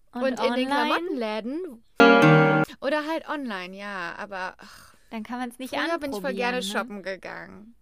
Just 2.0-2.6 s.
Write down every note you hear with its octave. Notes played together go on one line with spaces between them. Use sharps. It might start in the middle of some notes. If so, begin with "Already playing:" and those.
Already playing: G3 A#3 C#4
D#3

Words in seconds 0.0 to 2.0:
Und Und, in den online? Klamottenläden